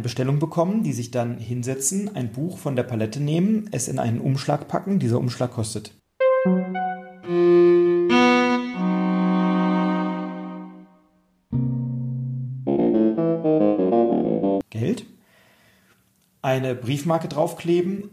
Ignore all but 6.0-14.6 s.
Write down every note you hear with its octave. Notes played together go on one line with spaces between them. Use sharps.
C5
F#3
F#5
F3
B3
F#3 C4 D#4
C3 A#3
C#2
A#1
A2
E3
D#3
G#2
F#2
A#2
D#1
A1
G2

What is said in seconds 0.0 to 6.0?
Bestellung bekommen, die sich dann hinsetzen, ein Buch von der Palette nehmen, es in einen Umschlag packen. Dieser Umschlag kostet